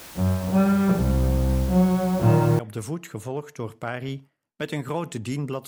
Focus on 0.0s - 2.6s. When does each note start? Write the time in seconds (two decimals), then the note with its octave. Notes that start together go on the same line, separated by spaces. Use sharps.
0.16 F#2
0.51 G3
0.94 C2
1.71 F#3
2.20 A#2 D#3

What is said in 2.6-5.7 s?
op de voet gevolgd door Pari met een groot dienblad